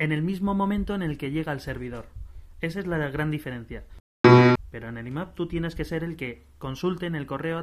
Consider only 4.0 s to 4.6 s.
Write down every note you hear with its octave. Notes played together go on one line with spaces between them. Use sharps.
B2